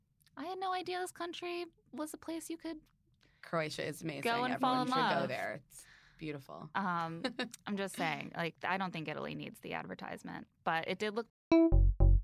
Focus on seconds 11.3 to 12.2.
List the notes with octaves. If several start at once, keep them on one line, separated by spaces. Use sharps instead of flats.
E4
F#1
F#1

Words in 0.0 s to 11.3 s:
I had no idea this country was a place you could. Croatia is amazing. Go and Everyone fall in should go there. It's beautiful. Um, I'm just saying, like, I don't think Italy needs the advertisement, but it did look